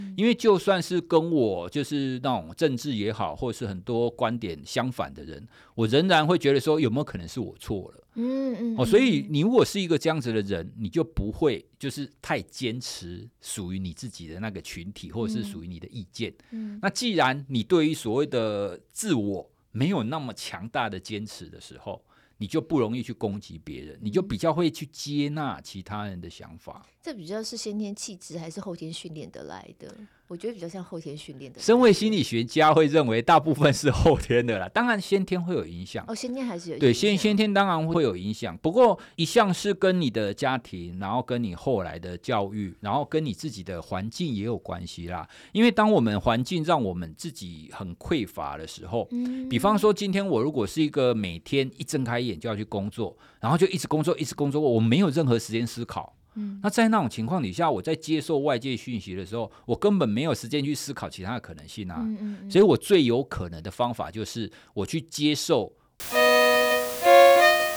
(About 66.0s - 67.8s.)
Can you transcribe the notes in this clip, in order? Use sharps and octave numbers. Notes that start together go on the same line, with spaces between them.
B3 D#5
F4 C#5
D#5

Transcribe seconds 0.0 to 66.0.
因为就算是跟我就是那种政治也好，或者是很多观点相反的人，我仍然会觉得说有没有可能是我错了？嗯嗯。哦，所以你如果是一个这样子的人，你就不会就是太坚持属于你自己的那个群体，或者是属于你的意见。嗯。那既然你对于所谓的自我没有那么强大的坚持的时候，你就不容易去攻击别人，你就比较会去接纳其他人的想法。这比较是先天气质还是后天训练得来的？我觉得比较像后天训练的。身为心理学家会认为大部分是后天的啦，当然先天会有影响。哦，先天还是有。对，先先天当然会有影响。不过一向是跟你的家庭，然后跟你后来的教育，然后跟你自己的环境也有关系啦。因为当我们环境让我们自己很匮乏的时候，嗯，比方说今天我如果是一个每天一睁开眼就要去工作，然后就一直工作一直工作，我没有任何时间思考。嗯，那在那种情况底下，我在接受外界讯息的时候，我根本没有时间去思考其他的可能性啊。嗯嗯嗯。所以我最有可能的方法就是我去接受